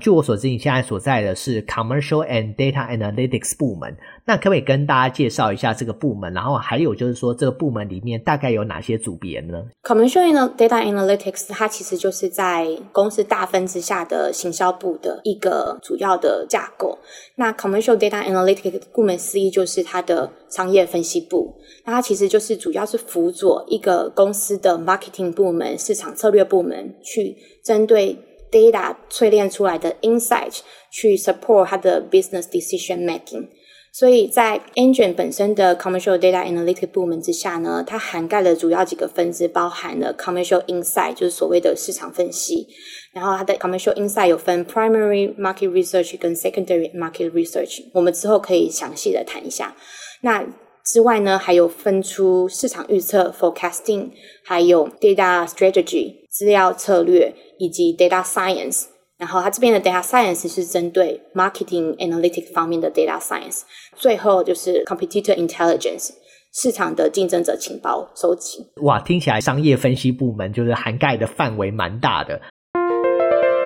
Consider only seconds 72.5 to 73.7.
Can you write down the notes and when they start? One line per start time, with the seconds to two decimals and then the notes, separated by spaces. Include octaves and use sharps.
72.75 F4
72.90 A#4
73.04 C5
73.20 E5
73.31 D5
73.43 C5